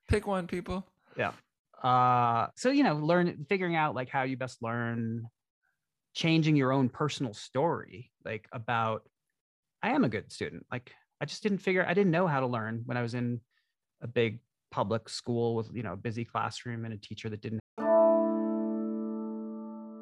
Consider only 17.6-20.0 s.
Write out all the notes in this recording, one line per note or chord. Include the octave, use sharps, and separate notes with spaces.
A3 D4 E4